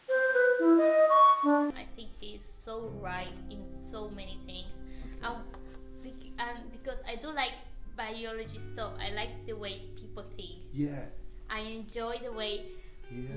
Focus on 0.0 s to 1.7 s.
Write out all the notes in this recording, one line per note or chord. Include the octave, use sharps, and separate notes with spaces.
C5
B4
E4
D#5
C#6
D4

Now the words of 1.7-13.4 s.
I think he is so right in so many things, and, and because I do like biology stuff, I like the way people think. yeah. I enjoy the way Yeah.